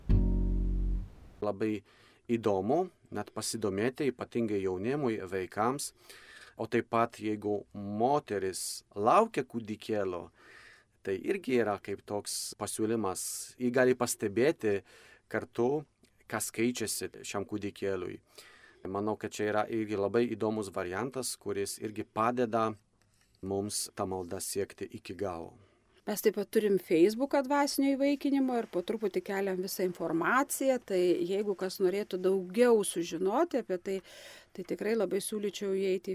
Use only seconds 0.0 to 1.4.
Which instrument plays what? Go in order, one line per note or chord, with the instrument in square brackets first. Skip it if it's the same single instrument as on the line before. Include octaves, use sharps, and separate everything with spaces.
[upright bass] F#1 D#4